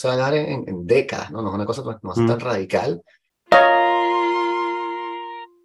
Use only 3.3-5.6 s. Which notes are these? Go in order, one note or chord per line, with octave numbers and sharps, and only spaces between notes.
F4 A#4 C#5 D#5 F5 C6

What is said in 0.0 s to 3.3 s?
se va a dar en, décadas, ¿no? No es una cosa no es tan radical,